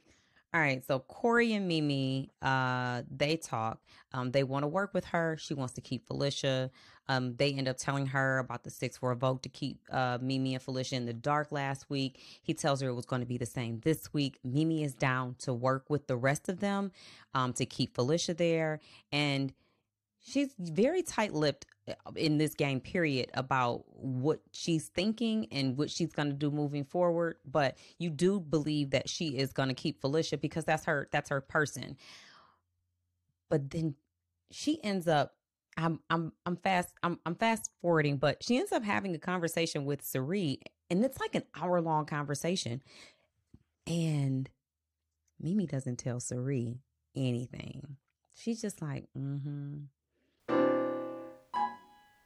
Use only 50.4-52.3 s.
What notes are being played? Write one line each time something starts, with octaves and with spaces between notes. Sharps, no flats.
B2 E3 C4 D4
G#5 B5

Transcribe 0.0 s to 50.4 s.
all right, so Corey and Mimi, uh, they talk. Um, they want to work with her. She wants to keep Felicia. Um, they end up telling her about the six for a vote to keep uh, Mimi and Felicia in the dark last week. He tells her it was going to be the same this week. Mimi is down to work with the rest of them um, to keep Felicia there, and she's very tight-lipped in this game period about what she's thinking and what she's going to do moving forward. But you do believe that she is going to keep Felicia because that's her that's her person. But then she ends up I'm I'm I'm fast I'm I'm fast forwarding but she ends up having a conversation with Cirie and it's like an hour long conversation. And Mimi doesn't tell Cirie anything. She's just like mhm